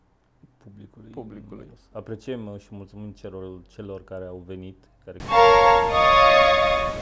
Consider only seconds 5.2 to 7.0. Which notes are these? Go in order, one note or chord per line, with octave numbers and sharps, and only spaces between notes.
A#4 C#5 F5 A5 A#5 C#6
C#5 D#5 F5 C#6 D#6 A6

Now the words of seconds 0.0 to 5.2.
publicului. Publicului. numeros. Apreciem uh, și mulțumim celor, celor care au venit, care